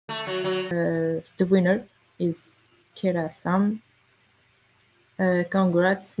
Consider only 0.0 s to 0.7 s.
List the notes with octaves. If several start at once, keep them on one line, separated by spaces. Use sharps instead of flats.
A3
F#3
F#3